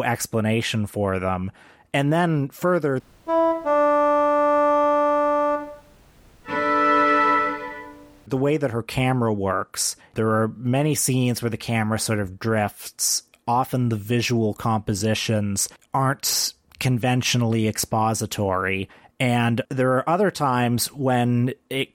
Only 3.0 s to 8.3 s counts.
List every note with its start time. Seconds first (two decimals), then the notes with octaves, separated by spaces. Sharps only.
3.28 E4
3.65 D4
6.48 D4 A4 B4 E6